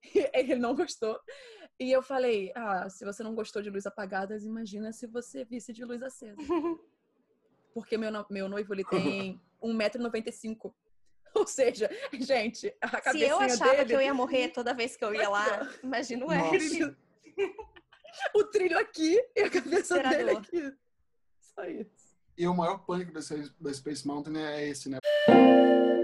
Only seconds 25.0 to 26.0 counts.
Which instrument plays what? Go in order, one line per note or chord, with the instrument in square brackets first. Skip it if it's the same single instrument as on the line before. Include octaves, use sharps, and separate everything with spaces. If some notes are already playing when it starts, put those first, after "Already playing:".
[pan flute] D5
[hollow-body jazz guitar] A#3 C4 F4